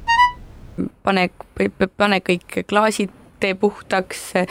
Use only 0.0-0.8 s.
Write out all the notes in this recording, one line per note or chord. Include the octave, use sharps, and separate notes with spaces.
A#5
B5